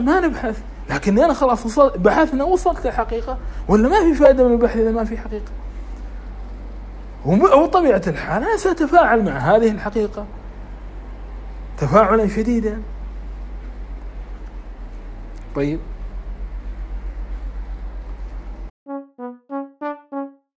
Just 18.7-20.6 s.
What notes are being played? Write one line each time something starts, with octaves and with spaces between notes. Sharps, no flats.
C#4
B3
C#4
D4
C#4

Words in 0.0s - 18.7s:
ما نبحث. لكني أنا خلاص وصلت بحثنا وصلت للحقيقة ولا ما في فائدة من البحث إذا ما في حقيقة؟ وطبيعة الحال أنا سأتفاعل مع هذه الحقيقة. تفاعلا شديدا. طيب.